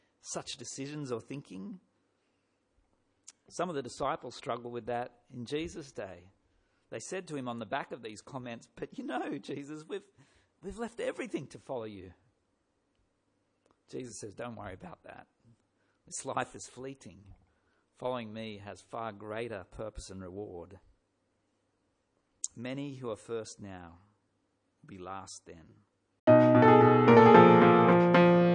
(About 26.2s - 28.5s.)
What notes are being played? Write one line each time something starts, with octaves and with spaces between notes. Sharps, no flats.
B2 D#4
B2
A4
G#4
B2
A#2 A#4
A4
G#4
F3 A4
F3
F3
F3